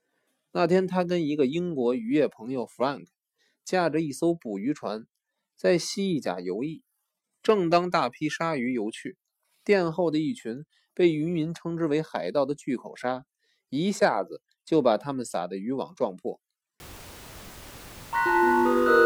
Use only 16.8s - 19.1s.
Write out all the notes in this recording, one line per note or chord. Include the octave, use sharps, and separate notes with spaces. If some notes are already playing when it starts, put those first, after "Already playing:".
A#5 C6 C#6 F#6 A#6 B6
F4 A5
B3 F4
G4 B4 D#6
F4 A#4 D#5 D#6 E6 F#6